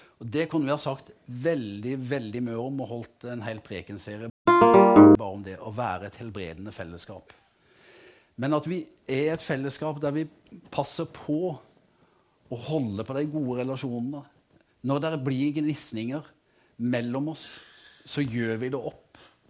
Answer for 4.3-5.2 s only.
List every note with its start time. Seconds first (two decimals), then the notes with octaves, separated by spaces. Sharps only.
4.47 F4
4.61 A#3
4.74 G3
4.96 G#2